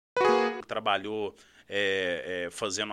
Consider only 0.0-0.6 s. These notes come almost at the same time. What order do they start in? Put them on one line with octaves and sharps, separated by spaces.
B4 F#4 G#4 A#3